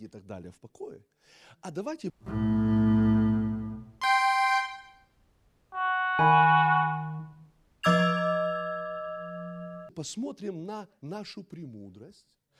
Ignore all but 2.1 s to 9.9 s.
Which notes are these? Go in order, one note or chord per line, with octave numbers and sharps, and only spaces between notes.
B1 A2
G5 C6
F#4
D#3 G#5 B5
F3 D#5 D6 E6 G#6 F7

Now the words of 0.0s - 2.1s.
и так далее в покое. А давайте